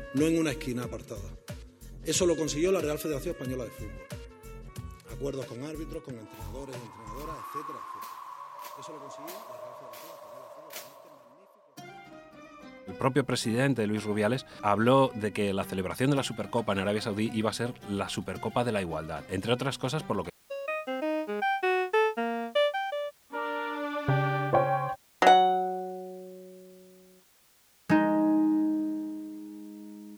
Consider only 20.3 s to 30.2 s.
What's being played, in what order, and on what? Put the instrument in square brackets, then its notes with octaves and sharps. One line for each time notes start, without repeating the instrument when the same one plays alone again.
[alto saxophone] C#5
D#5
C4
D#4
G#3
G5
F#4
A4
A#3
D5
G5
D5
[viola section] D4 D5 [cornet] A#4
[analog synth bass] C#3 [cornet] G4
[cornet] C#4 [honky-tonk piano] C5 C#5 G5
[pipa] F#3 F#5
[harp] G#3 D#4